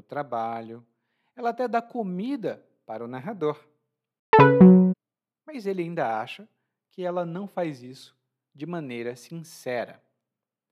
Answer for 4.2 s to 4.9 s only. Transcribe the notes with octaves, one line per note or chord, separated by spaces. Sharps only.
A4
C#3 B4
F#3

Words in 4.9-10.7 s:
Mas ele ainda acha que ela não faz isso de maneira sincera.